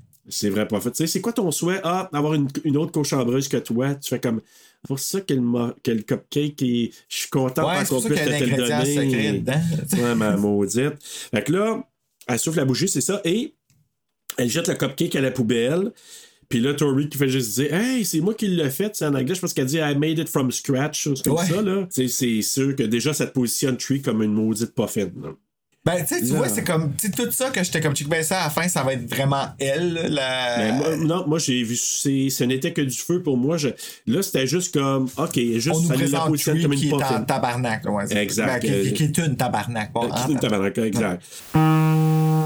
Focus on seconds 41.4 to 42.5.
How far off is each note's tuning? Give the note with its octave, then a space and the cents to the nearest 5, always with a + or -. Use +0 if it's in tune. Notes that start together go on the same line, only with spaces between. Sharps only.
D#3 +20